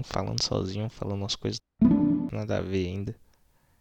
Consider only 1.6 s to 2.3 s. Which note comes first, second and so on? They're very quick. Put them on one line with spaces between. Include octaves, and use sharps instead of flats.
A3 B3 F3 D4